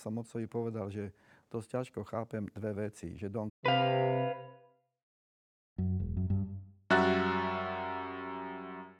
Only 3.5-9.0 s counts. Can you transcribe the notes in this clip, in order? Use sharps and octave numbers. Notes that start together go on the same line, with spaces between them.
C3 B4 F5
F#2
E1
F#2
G2
F#2 G3 F#4 E5 F#6 A6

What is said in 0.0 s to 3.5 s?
som otcovi povedal, že dosť ťažko chápem dve veci. Že Don